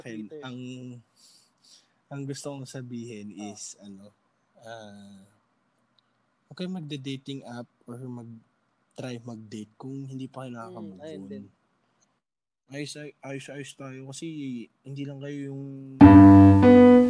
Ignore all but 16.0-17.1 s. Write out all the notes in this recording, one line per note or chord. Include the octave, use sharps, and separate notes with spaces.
G2
B3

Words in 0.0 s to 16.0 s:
akin, ang ang gusto kong sabihin is, ano, ah, okay magde-dating app or mag-try mag-date kung hindi pa kayo nakaka-move Mm, ayun on. Ayos, ay- ayos, ayos tayo kasi hindi lang kayo yung